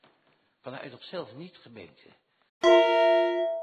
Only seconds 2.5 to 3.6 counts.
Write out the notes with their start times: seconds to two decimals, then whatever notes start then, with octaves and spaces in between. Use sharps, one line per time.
2.64 F4 A#4 E5